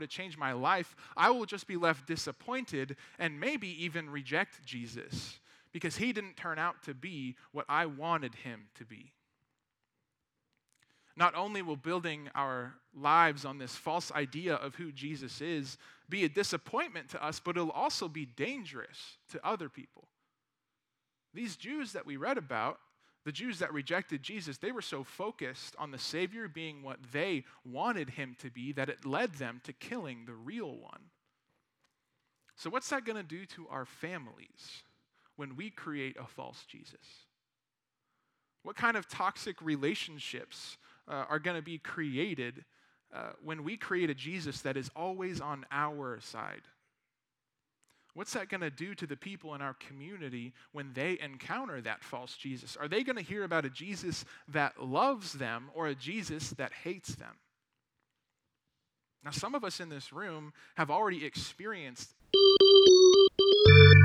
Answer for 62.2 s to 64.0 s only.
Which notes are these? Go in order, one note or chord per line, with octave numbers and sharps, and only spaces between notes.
G4
G4
F#4
G4
G4
G#4
G2 D3 A4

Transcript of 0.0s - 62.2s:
to change my life. I will just be left disappointed and maybe even reject Jesus because he didn't turn out to be what I wanted him to be. Not only will building our lives on this false idea of who Jesus is be a disappointment to us, but it'll also be dangerous to other people. These Jews that we read about the Jews that rejected Jesus, they were so focused on the Savior being what they wanted him to be that it led them to killing the real one. So, what's that going to do to our families when we create a false Jesus? What kind of toxic relationships uh, are going to be created uh, when we create a Jesus that is always on our side? What's that going to do to the people in our community when they encounter that false Jesus? Are they going to hear about a Jesus that loves them or a Jesus that hates them? Now, some of us in this room have already experienced